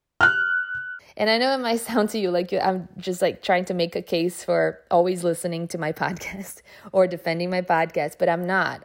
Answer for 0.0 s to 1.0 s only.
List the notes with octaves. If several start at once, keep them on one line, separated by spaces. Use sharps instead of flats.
F6 F#6